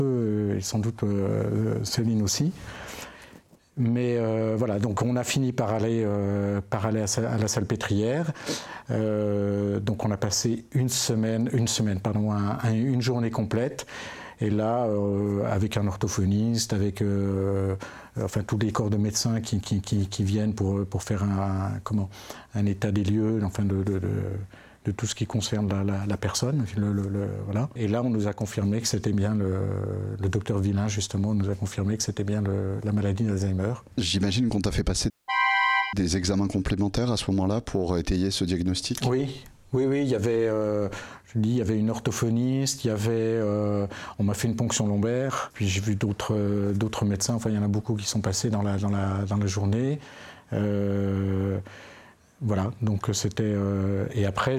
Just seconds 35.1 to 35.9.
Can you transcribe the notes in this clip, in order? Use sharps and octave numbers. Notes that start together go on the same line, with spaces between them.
G5 B5 C6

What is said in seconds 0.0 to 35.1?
euh, et sans doute euh, Céline aussi. Mais euh, voilà, donc on a fini par aller, par aller à, la salpêtrière. donc on a passé une semaine, une semaine, pardon, une journée complète. Et là, avec un orthophoniste, avec enfin tous les corps de médecins qui, viennent pour, pour faire un, comment, un état des lieux, enfin de tout ce qui concerne la, personne. voilà. Et là, on nous a confirmé que c'était bien le, docteur Villain, justement, nous a confirmé que c'était bien la maladie d'Alzheimer. J'imagine qu'on t'a fait passer